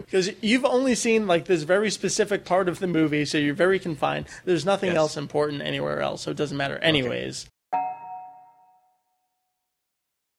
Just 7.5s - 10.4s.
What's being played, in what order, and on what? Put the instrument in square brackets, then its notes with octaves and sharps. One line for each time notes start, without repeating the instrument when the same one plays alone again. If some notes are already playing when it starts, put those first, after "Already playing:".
[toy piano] F#5 A#5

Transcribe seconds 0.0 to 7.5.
Because you've only seen like this very specific part of the movie, so you're very confined. There's nothing Yes. else important anywhere else, so it doesn't matter anyways.